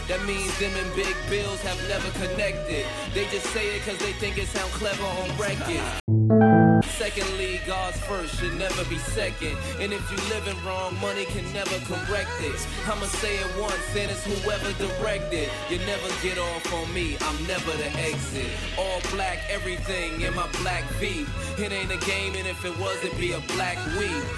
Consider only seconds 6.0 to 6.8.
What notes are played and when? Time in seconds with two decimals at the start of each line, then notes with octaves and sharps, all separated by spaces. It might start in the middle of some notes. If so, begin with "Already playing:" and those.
6.08 A2
6.30 A3
6.41 G5
6.52 E3